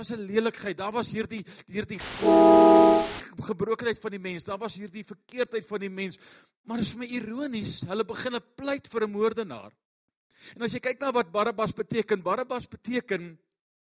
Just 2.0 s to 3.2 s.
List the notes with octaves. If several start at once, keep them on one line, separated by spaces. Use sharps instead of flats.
G3 A#3 E4 G#4